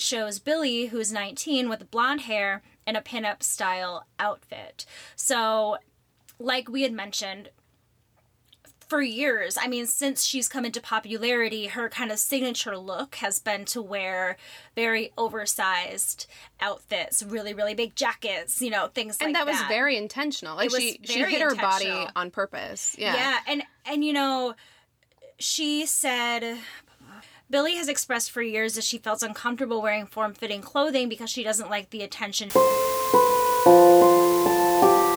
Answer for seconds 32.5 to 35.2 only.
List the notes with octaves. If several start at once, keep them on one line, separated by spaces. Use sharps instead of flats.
C5
B4
F3
C6
A5
G4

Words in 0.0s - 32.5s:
shows Billie who's 19 with blonde hair and a pinup style outfit. So like we had mentioned, for years, I mean, since she's come into popularity, her kind of signature look has been to wear very oversized outfits, really, really big jackets, you know, things like that. and that. was very intentional like she she hit her body on purpose yeah yeah, and and you know, she said Billie has expressed for years that she felt uncomfortable wearing form fitting clothing because she doesn't like the attention